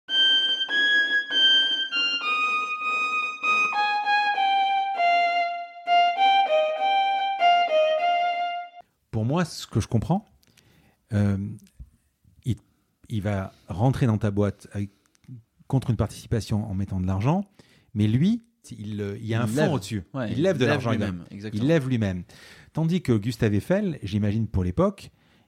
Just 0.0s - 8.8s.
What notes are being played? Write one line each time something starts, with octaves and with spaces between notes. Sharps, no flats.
G6
G#6
G6
F6
D#6
D#6
D#6
G#5
G#5
G5
F5
F5
G5
D#5
G5
F5
D#5
F5